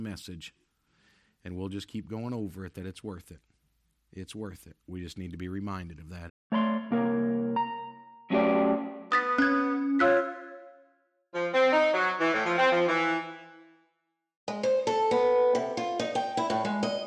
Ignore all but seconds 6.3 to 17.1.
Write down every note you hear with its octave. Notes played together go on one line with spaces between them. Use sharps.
A3 C#5 D5 B5 C6
C2 A#3 A#4 C#5
A#5
F#3 A3 C#4 F#4 G4 D5
B3 D#6 A6 B6
C#4 F#6 G#6
F4 C#5 E6 F#6 B6
F3
C4
D#4
F#3
E3
A2
F3
C4
F3
E3
G#3
C5
A4
B3
C3
F4
D#4
G5
E4
A2
G#3
D#5